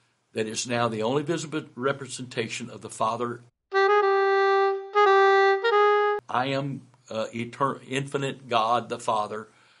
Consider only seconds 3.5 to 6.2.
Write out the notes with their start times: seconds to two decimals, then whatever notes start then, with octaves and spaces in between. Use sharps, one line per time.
3.74 G4
3.88 G#4
4.02 G4
4.96 G#4
5.06 G4
5.64 A#4
5.72 G#4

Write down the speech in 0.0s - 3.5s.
that is now the only visible representation of the Father.